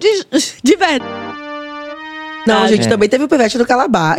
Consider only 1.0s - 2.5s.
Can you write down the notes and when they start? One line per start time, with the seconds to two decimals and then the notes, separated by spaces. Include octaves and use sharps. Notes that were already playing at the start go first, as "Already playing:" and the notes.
Already playing: G2 D#3 A#3 D4 D5
1.86 D#4 D#5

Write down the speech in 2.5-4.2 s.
Não, gente, É. também teve o pivete do Calabar.